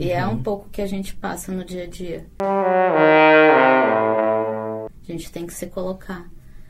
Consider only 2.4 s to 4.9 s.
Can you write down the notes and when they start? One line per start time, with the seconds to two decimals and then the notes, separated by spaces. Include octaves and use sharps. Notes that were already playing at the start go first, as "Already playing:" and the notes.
Already playing: G3
2.62 F#3
2.93 D#3
3.53 C3
3.85 A2
4.15 A2
4.45 A2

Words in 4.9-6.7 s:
A gente tem que se colocar.